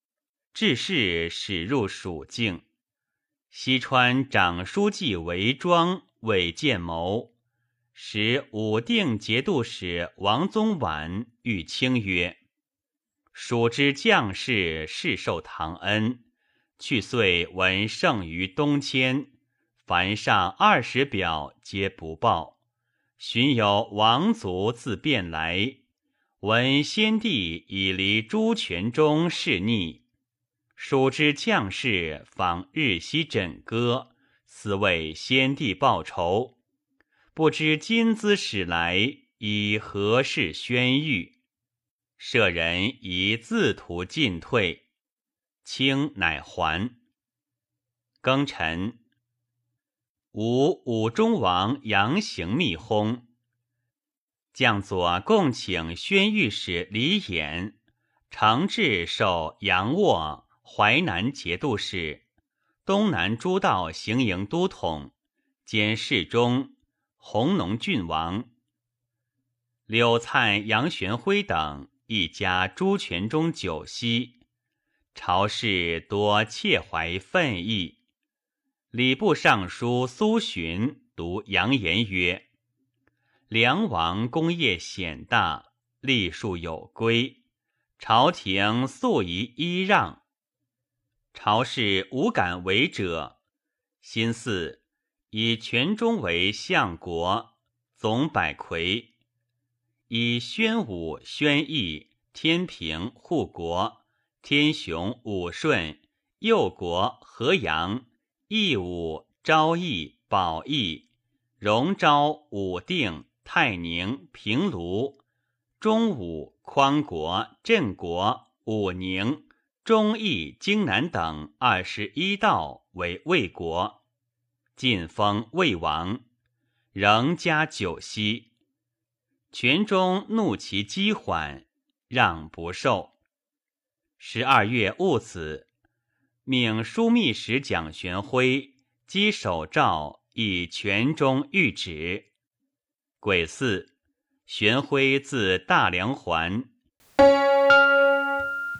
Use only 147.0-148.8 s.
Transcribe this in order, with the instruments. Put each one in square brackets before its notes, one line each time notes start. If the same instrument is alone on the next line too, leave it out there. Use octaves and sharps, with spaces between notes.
[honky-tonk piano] C#4
[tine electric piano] F6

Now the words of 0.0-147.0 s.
致仕使入蜀境，西川长书记韦庄为建谋，使武定节度使王宗婉谕清曰：“蜀之将士世受唐恩，去岁闻胜于东迁，凡上二十表皆不报。寻有王族自便来，闻先帝已离朱全忠事逆。”蜀之将士访日夕枕戈，思为先帝报仇，不知今兹使来以何事宣谕？舍人以自图进退，卿乃还。庚辰，吴武中王杨行密薨，将佐共请宣谕使李衍，承制受杨沃。淮南节度使、东南诸道行营都统兼侍中、弘农郡王柳灿、杨玄辉等一家朱全忠九锡，朝事多切怀愤意。礼部尚书苏洵读杨言曰：“梁王功业显大，立数有归，朝廷素宜依让。”朝事无敢违者，心似以全中为相国，总百魁；以宣武、宣义、天平、护国、天雄、武顺、右国、河阳、义武、昭义、保义、荣昭、武定、泰宁、平卢、中武、匡国、镇国、武宁。忠义、荆南等二十一道为魏国，晋封魏王，仍加九锡。全中怒其积缓，让不受。十二月戊子，命枢密使蒋玄辉击手诏，以全中谕旨。癸巳，玄辉自大梁还，